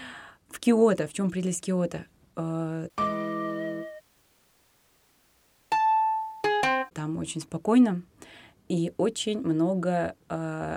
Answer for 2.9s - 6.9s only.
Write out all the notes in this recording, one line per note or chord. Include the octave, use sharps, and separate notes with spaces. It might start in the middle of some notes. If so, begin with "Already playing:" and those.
E3 G#3 D#5 D6
A5
G#4
C4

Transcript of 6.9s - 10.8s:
там очень спокойно и очень много э,